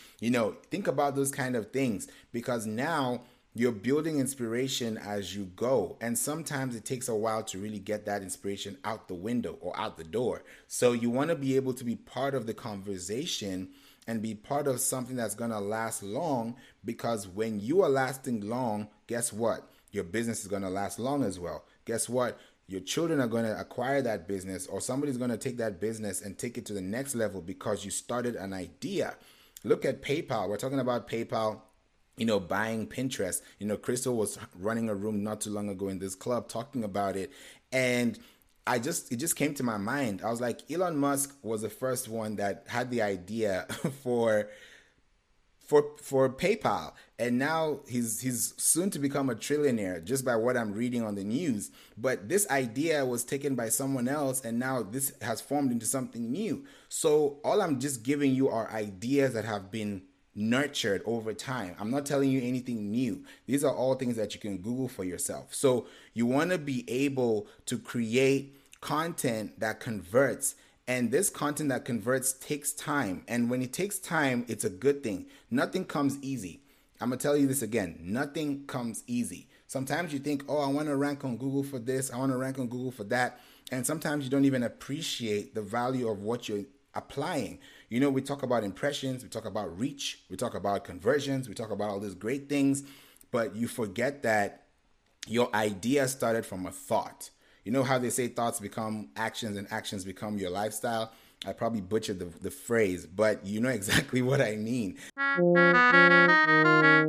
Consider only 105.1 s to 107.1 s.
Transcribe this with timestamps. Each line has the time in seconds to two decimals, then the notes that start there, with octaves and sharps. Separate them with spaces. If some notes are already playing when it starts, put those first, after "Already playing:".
105.19 C#4
105.37 F3
105.56 C#4
105.74 B3
105.91 F3 C#4
106.09 C#4
106.28 D#4
106.46 D#3 D#4
106.65 F4
106.82 C#4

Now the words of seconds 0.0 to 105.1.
You know, think about those kind of things because now you're building inspiration as you go. And sometimes it takes a while to really get that inspiration out the window or out the door. So you want to be able to be part of the conversation and be part of something that's going to last long because when you are lasting long, guess what? Your business is going to last long as well. Guess what? your children are going to acquire that business or somebody's going to take that business and take it to the next level because you started an idea. Look at PayPal. We're talking about PayPal you know, buying Pinterest. You know, Crystal was running a room not too long ago in this club talking about it. And I just, it just came to my mind. I was like, Elon Musk was the first one that had the idea for for for PayPal, and now he's he's soon to become a trillionaire just by what I'm reading on the news. But this idea was taken by someone else, and now this has formed into something new. So all I'm just giving you are ideas that have been nurtured over time. I'm not telling you anything new. These are all things that you can Google for yourself. So you want to be able to create content that converts and this content that converts takes time. And when it takes time, it's a good thing. Nothing comes easy. I'm going to tell you this again nothing comes easy. Sometimes you think, oh, I want to rank on Google for this, I want to rank on Google for that. And sometimes you don't even appreciate the value of what you're applying. You know, we talk about impressions, we talk about reach, we talk about conversions, we talk about all these great things, but you forget that your idea started from a thought. You know how they say thoughts become actions and actions become your lifestyle? I probably butchered the, the phrase, but you know exactly what I mean.